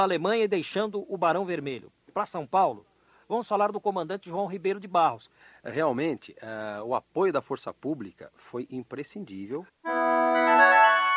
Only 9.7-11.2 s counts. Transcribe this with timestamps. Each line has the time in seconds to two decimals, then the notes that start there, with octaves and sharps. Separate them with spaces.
9.85 B3 E4
10.34 F#5 B5
10.46 E5 A5
10.58 C#5 F#5
10.70 E5 A5
10.83 C#6 F#6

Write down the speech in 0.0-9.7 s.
Alemanha e deixando o Barão Vermelho para São Paulo, vamos falar do comandante João Ribeiro de Barros. Realmente, uh, o apoio da Força Pública foi imprescindível